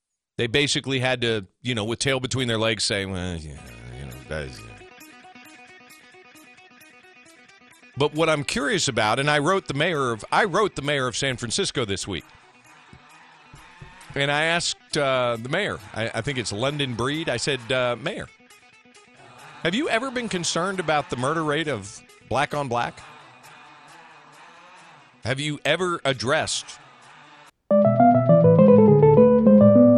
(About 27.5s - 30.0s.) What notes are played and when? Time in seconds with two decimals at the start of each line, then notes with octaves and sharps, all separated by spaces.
27.71 G#3 D5
27.85 B2 E5
28.00 B3 F5
28.15 B2 E5
28.29 E3 D5
28.44 A2 B4
28.58 G#3 C5
28.68 B4
28.73 A2
28.78 A4
28.88 D3 G#4
29.03 D2 A4
29.17 A3 B4
29.32 D2
29.46 G#3 C5
29.61 A2 D5
29.75 B3